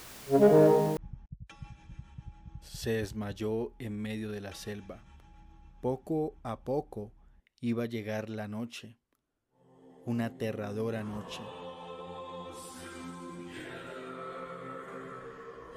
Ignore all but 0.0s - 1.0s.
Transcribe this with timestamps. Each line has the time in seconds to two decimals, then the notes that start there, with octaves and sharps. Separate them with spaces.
0.29 C#3
0.39 G#3
0.49 D#3